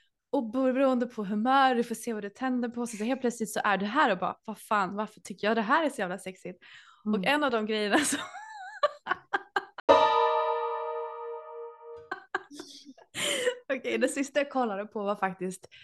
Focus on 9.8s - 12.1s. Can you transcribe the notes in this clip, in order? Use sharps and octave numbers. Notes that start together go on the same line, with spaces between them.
A#4 D5 D#5 A5 B5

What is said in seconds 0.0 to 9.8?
och beroende på humör, du får se vad du tänder på. Så helt plötsligt så är du här och bara, vad fan, varför tycker jag det här är så jävla sexigt? Och Mm. en av de grejerna som...